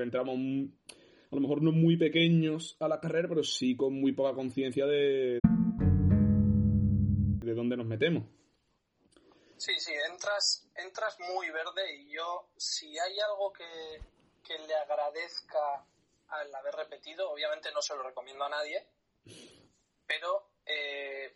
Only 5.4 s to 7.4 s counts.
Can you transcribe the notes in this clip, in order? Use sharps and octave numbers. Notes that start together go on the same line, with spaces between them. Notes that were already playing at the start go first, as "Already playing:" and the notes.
F3 A3 A#3
F1 F#2 D3
D#1 C#2 G2 G#3